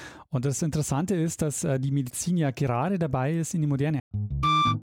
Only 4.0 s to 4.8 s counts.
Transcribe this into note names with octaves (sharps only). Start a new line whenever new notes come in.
G#2
C#2
D#3 D6
A2 D#3 B3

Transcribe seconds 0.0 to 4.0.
Und das Interessante ist, dass uh, die Medizin ja gerade dabei ist, in die Moderne